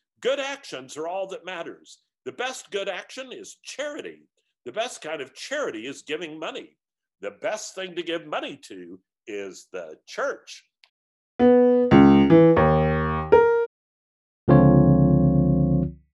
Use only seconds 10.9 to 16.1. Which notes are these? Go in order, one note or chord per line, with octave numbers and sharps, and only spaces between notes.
B3
C#2
E3
D#2
A#4
C#2 D3 F3 C4 F4 C#5